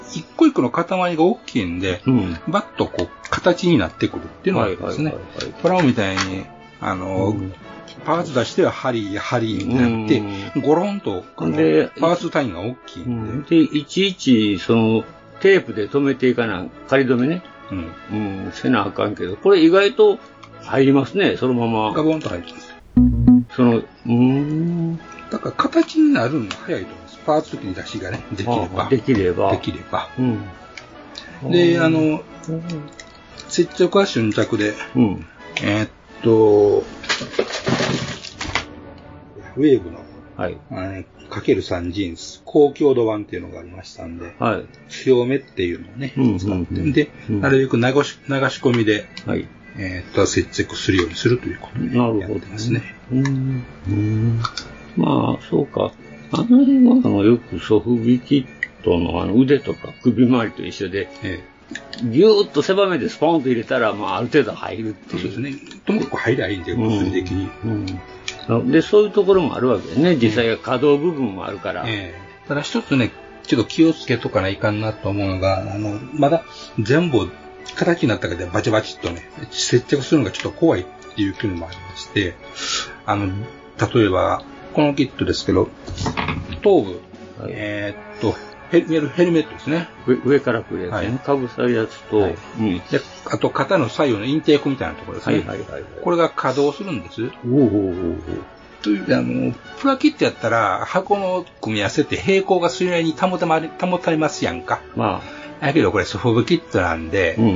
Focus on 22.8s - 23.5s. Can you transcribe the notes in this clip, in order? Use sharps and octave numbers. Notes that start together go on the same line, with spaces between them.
B1 B3
A#2
B3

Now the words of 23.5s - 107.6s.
その、うーん。だから形になるのが早いと思います。パーツ切り出しがね、できれば。できれば。できれば。うん。で、あの、接着は瞬着で、うん。えーっと、ウェーブの、はい。かける3ジーンズ、高強度版っていうのがありましたんで、はい。強めっていうのをね、うん使って、で、なるべく流し流し込みで、はい。えーっと、接着するようにするということでなるほどやってますね。うん。うん。まあ、そうか。あの辺は、あの、よくソフビキットのあの腕とか首周りと一緒で、ぎゅーっと狭めでスポンと入れたら、まあ、ある程度入るっていう。そうですね。ともかく入りゃいいんで、物理的に。うん。で、そういうところもあるわけですね。実際は可動部分もあるから。ええ。ただ一つね、ちょっと気をつけとかないかんなと思うのが、あの、まだ全部形になったからバチバチっとね、接着するのがちょっと怖いっていうのもありまして、あの、例えば、このキットですけど、頭部、えーっと、ヘルヘルヘルメットですね。上上から来るやつね。かぶさるやつと、で、あと肩の左右のインテークみたいなところですね。はいはいはいはいこれが稼働するんです。おおおおという、あの、プラキットやったら、箱の組み合わせって平行がそれなりに保たまれ、保たれますやんか。まだけどこれソフブキットなんで、